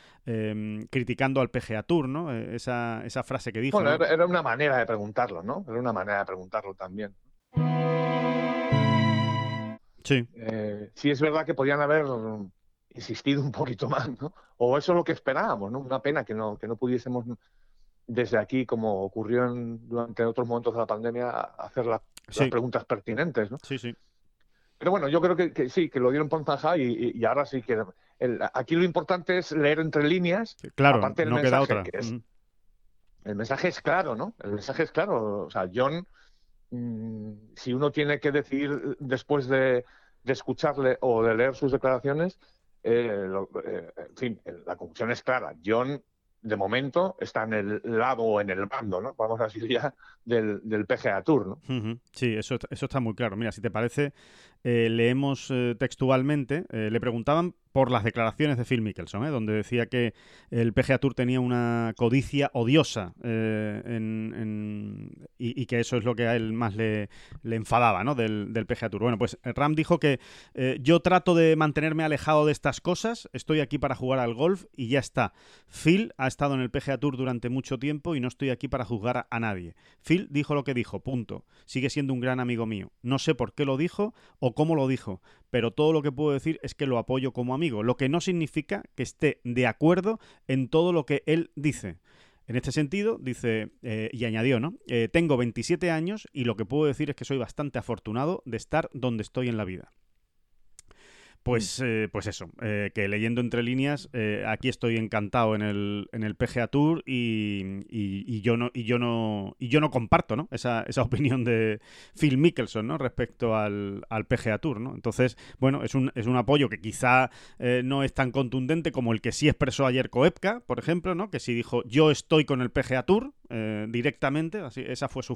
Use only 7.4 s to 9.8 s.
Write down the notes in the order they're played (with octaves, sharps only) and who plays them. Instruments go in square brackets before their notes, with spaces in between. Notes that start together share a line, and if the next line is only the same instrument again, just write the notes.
[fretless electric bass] D#3 [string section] B3 [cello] C4 E4
[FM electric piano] A2 A3 [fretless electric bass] C#3 [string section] B5